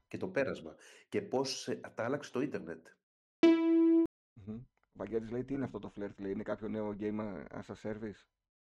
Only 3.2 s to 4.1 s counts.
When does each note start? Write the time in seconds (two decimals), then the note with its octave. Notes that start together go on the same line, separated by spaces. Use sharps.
3.43 E4